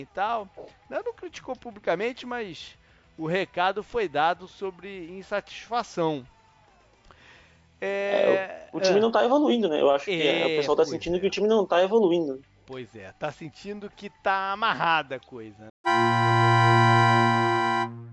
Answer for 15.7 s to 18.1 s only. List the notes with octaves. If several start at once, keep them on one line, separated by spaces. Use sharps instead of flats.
A#2 F4 G5 B5